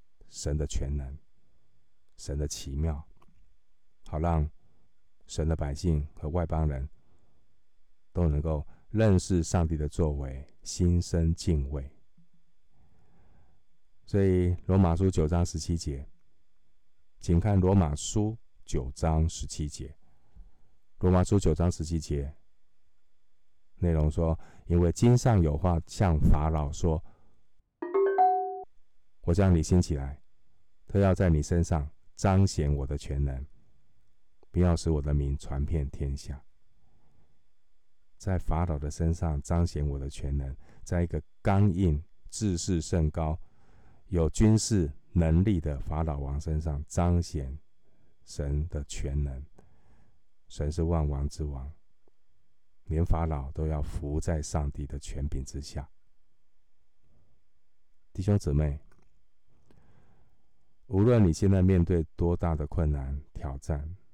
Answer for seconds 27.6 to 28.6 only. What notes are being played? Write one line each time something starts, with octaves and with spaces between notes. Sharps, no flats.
F4
G4
C#5
F#5